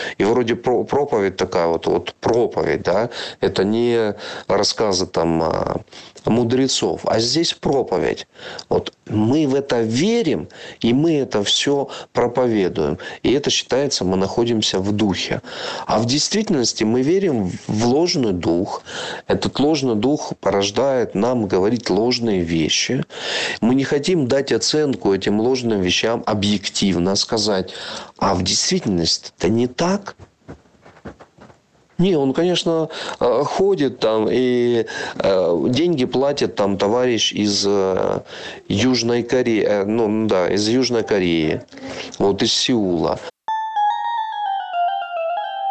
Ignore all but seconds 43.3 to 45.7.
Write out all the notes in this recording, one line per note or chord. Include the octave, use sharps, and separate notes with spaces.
A5
G#5
A#5
A#5
A5
G#5
G5
F#5
F5
G5
F5
E5
F5
G#5
G5